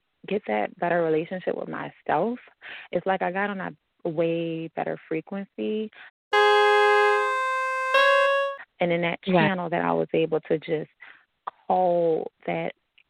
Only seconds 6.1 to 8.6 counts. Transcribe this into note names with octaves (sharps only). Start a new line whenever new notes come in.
G#4 C5
C#5